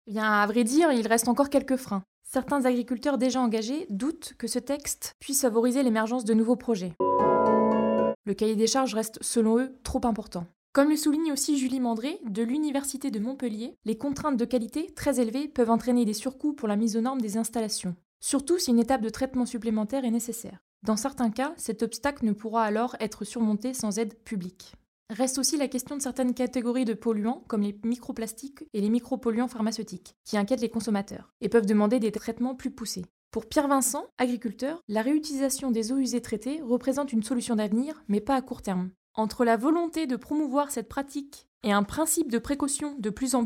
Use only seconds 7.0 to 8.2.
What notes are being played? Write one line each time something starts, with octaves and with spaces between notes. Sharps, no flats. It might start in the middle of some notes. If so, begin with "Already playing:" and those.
Already playing: F#2 C#3 B4 C#5
D#3 A3 C#4 G#4
A4
C#5
B4